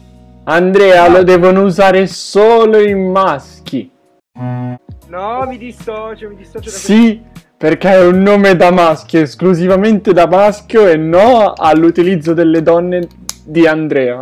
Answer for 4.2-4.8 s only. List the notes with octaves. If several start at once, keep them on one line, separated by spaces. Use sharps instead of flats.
B2